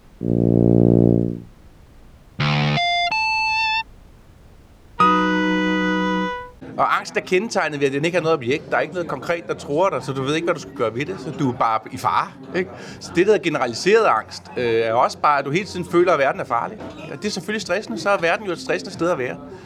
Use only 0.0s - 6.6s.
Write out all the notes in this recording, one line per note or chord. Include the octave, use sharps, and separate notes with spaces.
A#1
D2
F5
A5
F#3 D#4 B4 D#6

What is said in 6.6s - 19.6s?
Og angst er kendetegnet ved, at den ikke har noget objekt. Der er ikke noget konkret, der tror dig, så du ved ikke, hvad du skal gøre ved det. Så du er bare i fare. Ikke? Så det, der er generaliseret angst, øh, er også bare, at du hele tiden føler, at verden er farlig. Og det er selvfølgelig stressende. Så er verden jo et stressende sted at være.